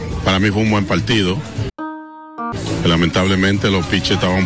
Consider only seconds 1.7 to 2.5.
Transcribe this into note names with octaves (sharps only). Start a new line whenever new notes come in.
D#4
A#3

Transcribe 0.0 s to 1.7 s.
para mí fue un buen partido.